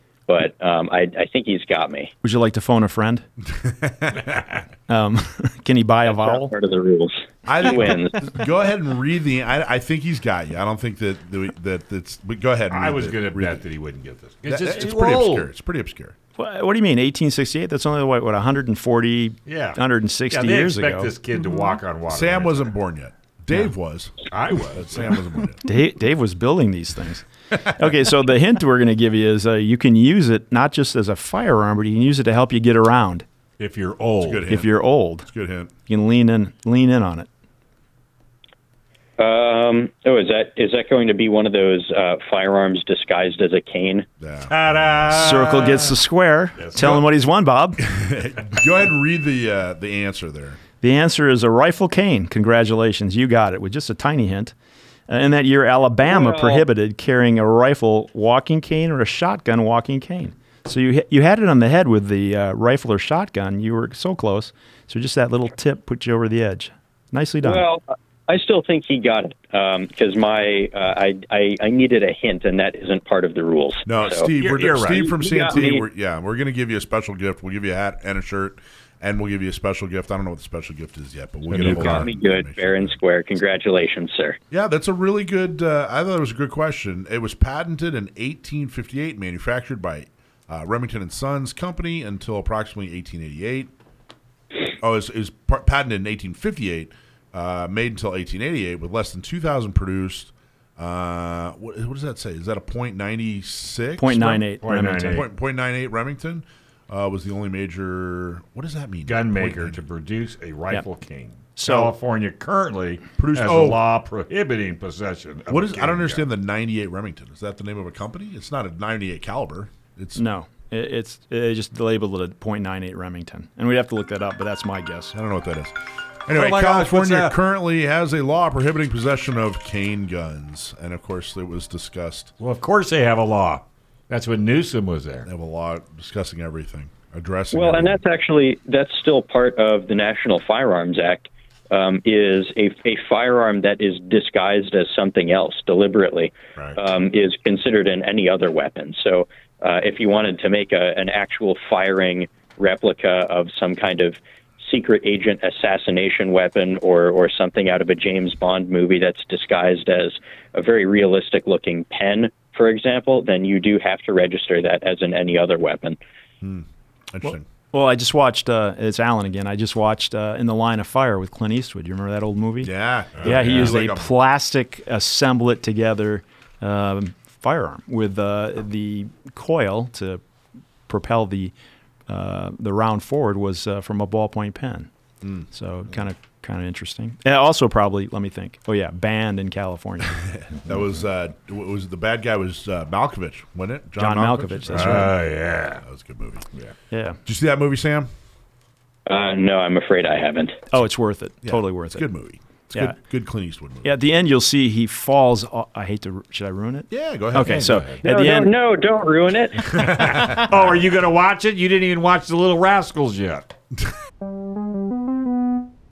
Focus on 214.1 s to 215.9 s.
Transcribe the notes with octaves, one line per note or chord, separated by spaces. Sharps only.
G3
G#3
G3
B3
C4
B3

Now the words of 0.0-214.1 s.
But um, I, I think he's got me. Would you like to phone a friend? um, can he buy a Not vowel? part of the rules. I He wins. go ahead and read the. I, I think he's got you. I don't think that that that's. But go ahead. And I was going to read bet it. that he wouldn't get this. That- It's just it's pretty old. obscure. It's pretty obscure. What, what do you mean, 1868? That's only what, what 140, Yeah. 160 yeah, they years expect ago. this kid to walk on water. Sam right? wasn't born yet. Dave was. I But was. Sam wasn't. Dave, Dave was building these things. Okay, so the hint we're going to give you is uh, you can use it not just as a firearm, but you can use it to help you get around. If you're old, good hint. If you're old, It's a good hint. you can lean in, lean in on it. Um, oh, is that is that going to be one of those uh, firearms disguised as a cane? Yeah. Ta-da! Circle gets the square. Yes. Tell him what he's won, Bob. Go ahead and read the uh, the answer there. The answer is a rifle cane. Congratulations, you got it with just a tiny hint. Uh, in that year, Alabama Well- prohibited carrying a rifle walking cane or a shotgun walking cane. So you you had it on the head with the uh, rifle or shotgun. You were so close. So just that little tip put you over the edge. Nicely done. Well, I still think he got it because my uh, I, I I needed a hint, and that isn't part of the rules. No, So- Steve. You're- we're, you're right. Steve from You got Santee. me. We're, yeah, we're going to give you a special gift. We'll give you a hat and a shirt, and we'll give you a special gift. I don't know what the special gift is yet, but we'll get new a whole car. lot Got me good, fair and square. Congratulations, sir. Yeah, that's a really good. Uh, I thought it was a good question. It was patented in 1858, manufactured by uh, Remington and Sons Company until approximately 1888. Oh, it was, it was patented in 1858, uh, made until 1888, with less than 2,000 produced. Uh, what, what does that say? Is that a point ninety six? Point nine eight. Point nine eight. Point point nine eight. Remington uh, was the only major. What does that mean? gun Point to produce a rifle cane. So- California currently Produce- has oh. a law prohibiting possession. Of What a is? I don't understand gun. the ninety eight Remington. Is that the name of a company? It's not a ninety eight caliber. It's No, it, it's they just labeled it a .98 Remington, and we'd have to look that up. But that's my guess. I don't know what that is. Anyway, Oh my gosh, California that? currently has a law prohibiting possession of cane guns, and of course, it was discussed. Well, of course they have a law. That's when Newsom was there. They have a law discussing everything, addressing. Well, and that's actually that's still part of the National Firearms Act. Um, is a, a firearm that is disguised as something else deliberately Right. um, is considered an any other weapon. So, uh, if you wanted to make a, an actual firing replica of some kind of secret agent assassination weapon or or something out of a James Bond movie that's disguised as a very realistic looking pen, for example, then you do have to register that as in any other weapon. Interesting. Well, I just watched. Uh, it's Allen again. I just watched uh, In the Line of Fire with Clint Eastwood. You remember that old movie? yeah. Yeah, he used Like a plastic assemble it together um, firearm with uh, the coil to propel the uh, the round forward was uh, from a ballpoint pen. Hmm. So kind of kind of interesting. And also probably let me think. Oh yeah, banned in California. That was uh, what was the bad guy was uh, Malkovich, wasn't it? John Malkovich, that's Oh, right. yeah. That was a good movie. Yeah. yeah. Did you see that movie, Sam? Uh, no, I'm afraid I haven't. Oh, it's worth it. Yeah. Totally worth it's it. good movie. It's Yeah. good, good Clint Eastwood movie. Yeah, at the end you'll see he falls. I hate to. Should I ruin it? Yeah, go ahead. Okay, Yeah, so ahead. at no, the no, end, no, don't ruin it. Oh, are you going to watch it? You didn't even watch The Little Rascals yet.